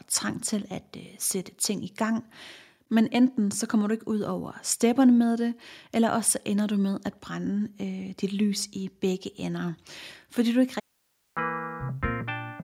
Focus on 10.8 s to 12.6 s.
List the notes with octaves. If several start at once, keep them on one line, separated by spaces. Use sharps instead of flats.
E3 A#3 B4
C3
A#2 A#3 C4 F4 A#4
D4 G5 A5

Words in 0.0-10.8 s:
trang til at øh, sætte ting i gang, men enten så kommer du ikke ud over stepperne med det, eller også så ender du med at brænde øh, dit lys i begge ender. Fordi du ikke